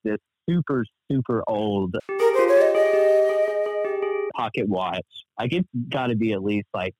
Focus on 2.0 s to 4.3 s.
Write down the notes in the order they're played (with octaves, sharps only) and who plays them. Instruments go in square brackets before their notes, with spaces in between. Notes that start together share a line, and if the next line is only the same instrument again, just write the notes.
[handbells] G4
[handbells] G#4 [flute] A#4
[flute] C5
[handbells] F4
[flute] C#5
[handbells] G4 [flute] D#5
[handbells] G#4 [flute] D#5
[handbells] G4
G#4
G#4
G#4
G4
G#4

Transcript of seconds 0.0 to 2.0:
this super super old